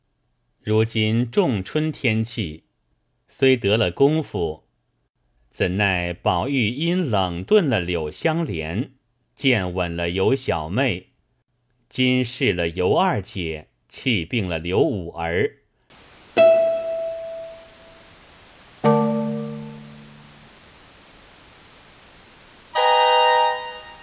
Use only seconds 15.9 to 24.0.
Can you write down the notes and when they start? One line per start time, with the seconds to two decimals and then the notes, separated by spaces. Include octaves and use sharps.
16.38 E5
18.84 D3 A3 A#4 D5 A5 D6
22.75 B4 D#5 G5 G#5 A#5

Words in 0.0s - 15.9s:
如今仲春天气。虽得了功夫，怎奈宝玉因冷顿了柳香莲，见稳了尤小妹，今试了尤二姐，气病了刘五儿，